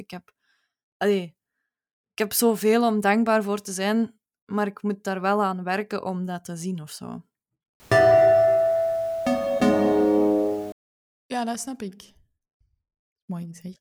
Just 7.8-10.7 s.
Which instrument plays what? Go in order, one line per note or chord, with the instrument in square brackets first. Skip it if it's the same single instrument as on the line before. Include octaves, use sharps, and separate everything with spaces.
[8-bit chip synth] A2 G4 A6 [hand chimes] E5 F#5
[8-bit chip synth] B3 [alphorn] C#5
[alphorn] G#2 [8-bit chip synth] G#3 B3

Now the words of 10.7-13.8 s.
Ja, dat snap ik. Mooi gezegd.